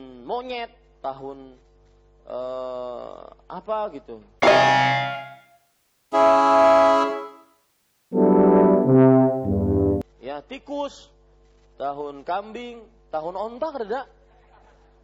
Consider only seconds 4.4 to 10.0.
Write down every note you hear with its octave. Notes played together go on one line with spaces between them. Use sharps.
E3 G3 D#5 F5 G#5
C#4 E4 G#4 E5
F#3 G3 B3 D4 E4 A4
C3
E2 G2